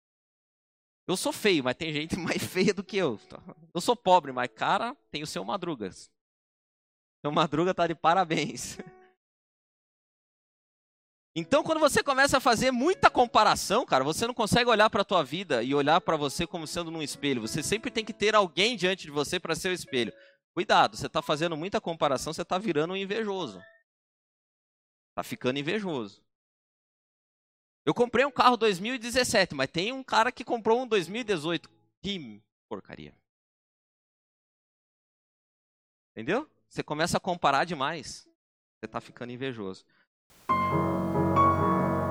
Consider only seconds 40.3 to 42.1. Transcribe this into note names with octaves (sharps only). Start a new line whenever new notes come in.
F#1 C6
F#2 C#3 E3
F#1
F#2 C#3 E3
F#1 C#6
F#2 C#3 E3
F#1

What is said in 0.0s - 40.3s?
Eu sou feio, mas tem gente mais feia do que eu. Eu sou pobre, mas cara, tem o seu Madrugas. Seu Madruga tá de parabéns. Então, quando você começa a fazer muita comparação, cara, você não consegue olhar para a tua vida e olhar para você como sendo num espelho. Você sempre tem que ter alguém diante de você para ser o espelho. Cuidado, você está fazendo muita comparação, você está virando um invejoso. Está ficando invejoso. Eu comprei um carro 2017, mas tem um cara que comprou um 2018. Que porcaria. Entendeu? Você começa a comparar demais. Você está ficando invejoso.